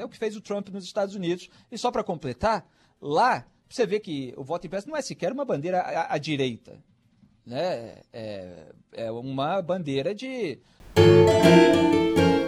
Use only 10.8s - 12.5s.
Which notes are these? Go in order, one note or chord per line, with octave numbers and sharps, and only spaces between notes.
G#2 D#3 F4 A4 C#5
D4 E5
C4 D4 E4 F4 A#4 C5
D4
A4
C#4 A#4 C5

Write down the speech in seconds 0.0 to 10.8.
É o que fez o Trump nos Estados Unidos. E só para completar, lá você vê que o voto impresso não é sequer uma bandeira à, à direita. Né? É, é uma bandeira de